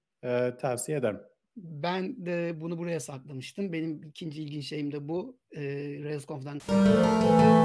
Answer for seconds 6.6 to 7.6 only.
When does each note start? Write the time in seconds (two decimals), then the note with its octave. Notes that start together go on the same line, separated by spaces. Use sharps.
6.68 G3 A#4
6.86 A3
6.92 F3
7.03 A#4
7.16 E3
7.21 A3
7.39 A3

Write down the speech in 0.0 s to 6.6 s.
e, tavsiye ederim. Ben de bunu buraya saklamıştım. Benim ikinci ilginç şeyim de bu. E, Railsconf'dan